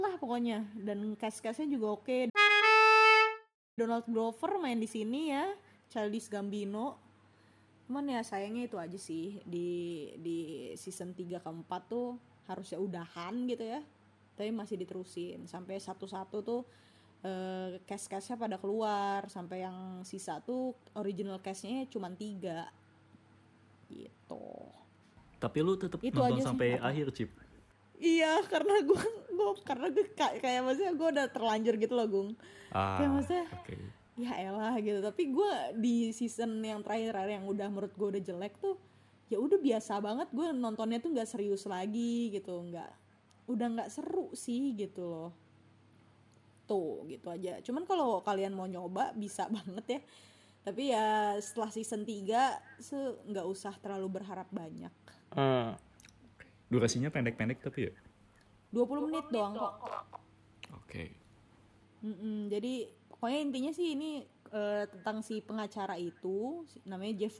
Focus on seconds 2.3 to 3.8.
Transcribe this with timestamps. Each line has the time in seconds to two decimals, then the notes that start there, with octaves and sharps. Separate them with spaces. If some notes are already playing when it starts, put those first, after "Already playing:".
2.37 G#4
2.49 G#4
2.62 A4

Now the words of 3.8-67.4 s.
Donald Glover main di sini ya Childish Gambino. Cuman ya sayangnya itu aja sih di di season 3 keempat tuh harusnya udahan gitu ya. Tapi masih diterusin. Sampai satu-satu tuh eh, cast-castnya pada keluar sampai yang sisa tuh original castnya cuma tiga gitu Tapi lu tetap Itu nonton aja sih, sampai apa? akhir, Cip. Iya, karena gue gue karena gue kayak kayak maksudnya gue udah terlanjur gitu loh, Gung. Ah, Kayak maksudnya oke. ya elah gitu. Tapi gue di season yang terakhir yang udah menurut gue udah jelek tuh ya udah biasa banget gue nontonnya tuh nggak serius lagi gitu, nggak udah nggak seru sih gitu loh. Tuh gitu aja. Cuman kalau kalian mau nyoba bisa banget ya. Tapi ya setelah season 3 se nggak usah terlalu berharap banyak. Hmm. Durasinya pendek-pendek tapi ya. 20 menit doang kok. Oke. Mm-mm, jadi pokoknya intinya sih ini eh, tentang si pengacara itu namanya Jeff